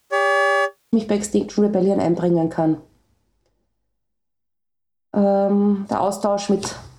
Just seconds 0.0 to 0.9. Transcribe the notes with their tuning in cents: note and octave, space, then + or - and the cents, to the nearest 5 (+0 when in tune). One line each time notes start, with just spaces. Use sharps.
G4 +35 C#5 +45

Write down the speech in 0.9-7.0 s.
mich bei Extinction Rebellion einbringen kann ähm, der Austausch mit